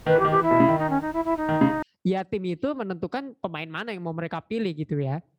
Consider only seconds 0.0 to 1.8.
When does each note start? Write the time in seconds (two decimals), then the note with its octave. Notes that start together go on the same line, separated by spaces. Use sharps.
0.06 D#3 B4
0.15 E3
0.19 G4
0.25 D#3
0.31 E3 G4
0.42 E4
0.51 B2
0.60 C#3
0.68 D#3
0.78 D#4
0.90 C#4
1.01 D#4
1.13 E4
1.25 E4
1.37 D#4
1.49 D#3
1.61 C#3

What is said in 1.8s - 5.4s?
ya tim itu menentukan pemain mana yang mau mereka pilih gitu ya.